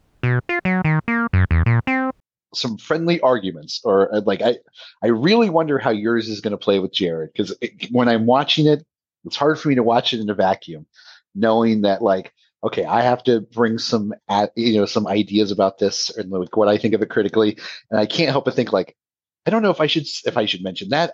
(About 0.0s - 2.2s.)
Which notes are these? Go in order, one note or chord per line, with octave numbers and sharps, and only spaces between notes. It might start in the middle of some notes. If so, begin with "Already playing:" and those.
B2
F4
F#3
D#3
A#3
F#2
E2
A#2
C4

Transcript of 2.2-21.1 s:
some friendly arguments or uh, like i i really wonder how yours is gonna play with jared because when i'm watching it it's hard for me to watch it in a vacuum knowing that like okay i have to bring some at you know some ideas about this and like what i think of it critically and i can't help but think like i don't know if i should if i should mention that.